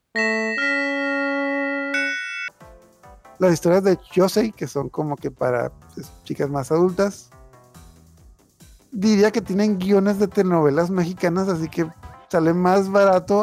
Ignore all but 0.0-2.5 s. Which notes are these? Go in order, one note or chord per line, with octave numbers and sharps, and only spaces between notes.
A3 A#6 B6 E7
C#4 F6 B6
F#6 C#7 E7